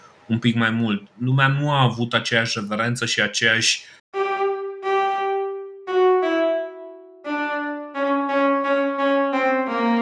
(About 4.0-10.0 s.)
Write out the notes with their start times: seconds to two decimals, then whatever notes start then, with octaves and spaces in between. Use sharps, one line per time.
4.14 G4
4.83 G4
5.87 F#4
6.22 E4
7.25 D4
7.95 C#4
8.29 C#4
8.64 C#4
8.98 C#4
9.33 C4
9.67 A#3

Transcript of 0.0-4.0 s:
un pic mai mult. Lumea nu a avut aceeași reverență și aceeași